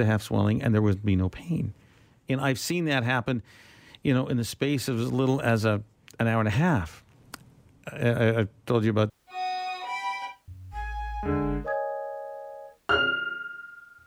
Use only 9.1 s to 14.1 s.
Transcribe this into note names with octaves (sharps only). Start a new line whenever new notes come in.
F#4 D#6
G5 B5
F#2
A1 G#5
E2 D3 G#3
G1
A#4 C#5 D#5 G#5 D#6 G#6
F6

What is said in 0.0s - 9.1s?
have swelling, and there would be no pain. And I've seen that happen, you know, in the space of as little as a an hour and a half. I, I told you about